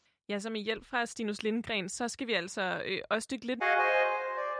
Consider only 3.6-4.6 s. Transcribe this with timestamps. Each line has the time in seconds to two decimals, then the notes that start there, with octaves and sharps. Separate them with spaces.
3.61 F#4 G#4 D#5 F5 F#5 G#5
3.79 C5 D#5 G#5
4.04 C5
4.37 D5